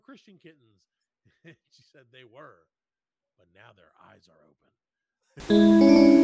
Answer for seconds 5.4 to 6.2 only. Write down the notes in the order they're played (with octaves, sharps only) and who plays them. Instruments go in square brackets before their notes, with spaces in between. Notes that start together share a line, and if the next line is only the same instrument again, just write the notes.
[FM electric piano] G#3 [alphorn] E4
[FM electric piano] C#4
D4
C#4